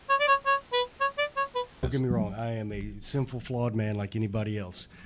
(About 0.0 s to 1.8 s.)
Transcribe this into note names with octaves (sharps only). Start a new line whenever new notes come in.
C#5
D5
C#5
C#5
B4
C#5
D5
C#5
B4